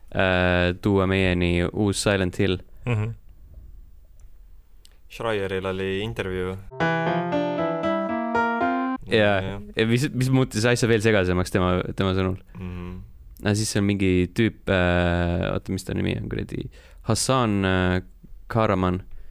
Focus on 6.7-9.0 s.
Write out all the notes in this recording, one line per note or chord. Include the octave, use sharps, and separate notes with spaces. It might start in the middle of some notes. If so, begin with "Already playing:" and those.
Already playing: C3
E3
F3
D4
E3 E4
G3 E4
A#3 E4
A#4
C4 F4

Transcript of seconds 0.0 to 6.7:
äh, tuua meieni uus Silent Hill. Mhm. Schreieril oli intervjuu.